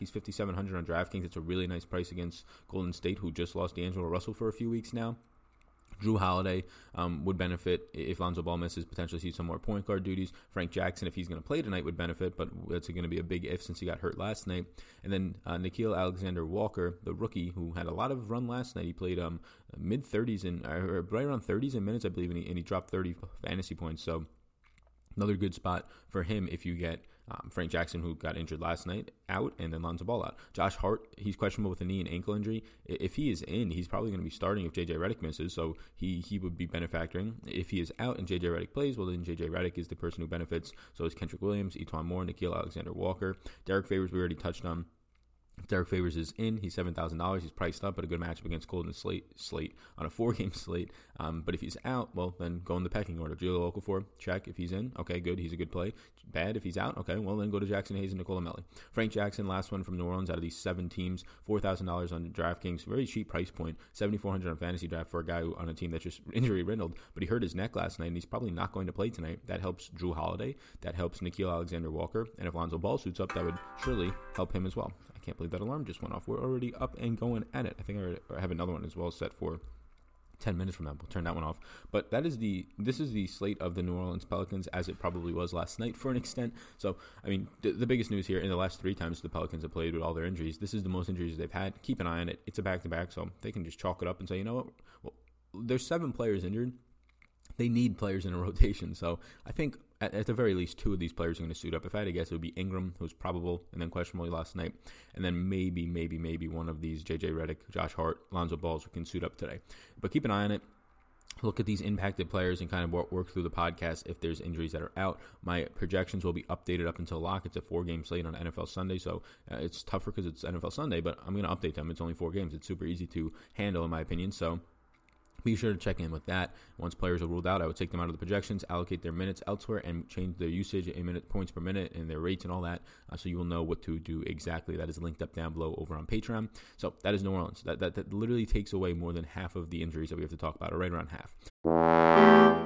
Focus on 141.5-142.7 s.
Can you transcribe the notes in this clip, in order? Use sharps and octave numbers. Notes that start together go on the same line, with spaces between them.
E2
A3 G4